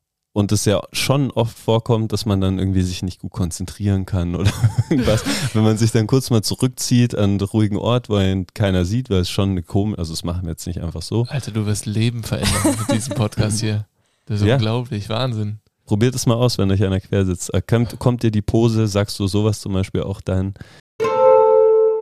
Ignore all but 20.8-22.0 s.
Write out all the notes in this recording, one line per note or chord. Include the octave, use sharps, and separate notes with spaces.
A4 A#4 C5